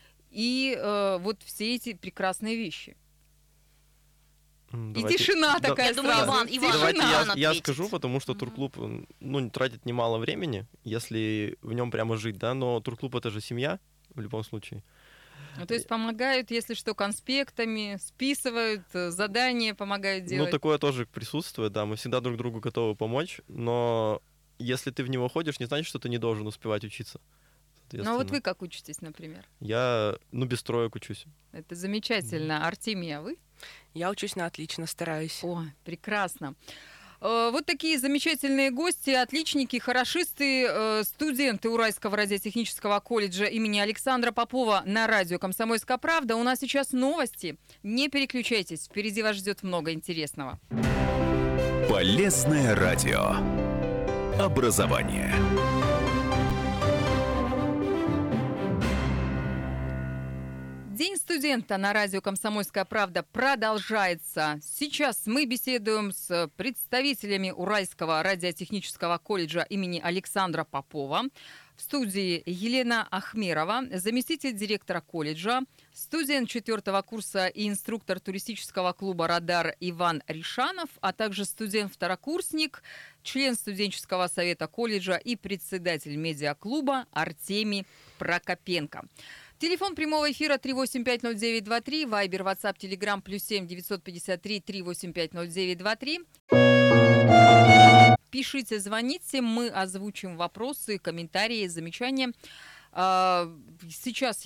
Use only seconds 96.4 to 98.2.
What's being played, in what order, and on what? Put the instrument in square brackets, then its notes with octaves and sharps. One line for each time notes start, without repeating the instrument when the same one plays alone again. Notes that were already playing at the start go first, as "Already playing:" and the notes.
[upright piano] B2 [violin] C#5
[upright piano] A#2
[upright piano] A2 [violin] F5
[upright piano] A#2
[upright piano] A2 [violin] F#5
[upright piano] A#2